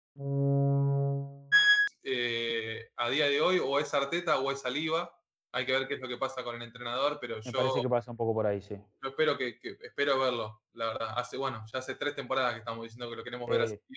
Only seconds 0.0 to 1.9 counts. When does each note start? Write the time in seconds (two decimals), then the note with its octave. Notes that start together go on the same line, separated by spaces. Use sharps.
0.19 C#3
1.52 G#6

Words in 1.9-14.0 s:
eh, a día de hoy o es Arteta o es Saliva hay que ver qué es lo que pasa con el entrenador, pero Me yo. parece que pasa un poco por ahí, sí. Yo espero que, espero verlo, la verdad. Hace, bueno, ya hace tres temporadas que estamos diciendo que lo queremos ver así,